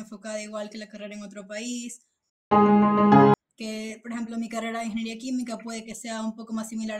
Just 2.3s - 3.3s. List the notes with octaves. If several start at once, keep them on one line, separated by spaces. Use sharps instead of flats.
G#3 G#4
G#3
G#3
G#3
C#3 G#4